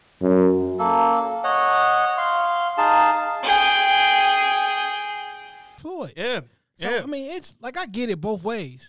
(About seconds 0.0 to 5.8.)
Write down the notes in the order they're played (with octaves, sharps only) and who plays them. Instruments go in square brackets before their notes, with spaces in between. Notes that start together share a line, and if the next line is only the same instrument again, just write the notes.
[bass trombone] F#2
[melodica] A#3 A4
C#5 D#5 F#5
F5 C6
D#4 G#4 F5 A5
[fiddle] G#4 G5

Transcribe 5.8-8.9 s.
Floyd. Yeah. So yeah. I mean, it's like I get it both ways.